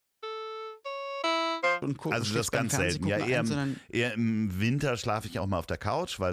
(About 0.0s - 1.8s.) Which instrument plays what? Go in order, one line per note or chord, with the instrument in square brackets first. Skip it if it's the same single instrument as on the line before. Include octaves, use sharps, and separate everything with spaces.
[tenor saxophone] A4
C#5
E4
[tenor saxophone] F3 [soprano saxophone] C5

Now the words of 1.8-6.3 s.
und guckst Also das ganz selten. Ja, eher, ein, im, eher im Winter schlafe ich auch mal auf der Couch, weil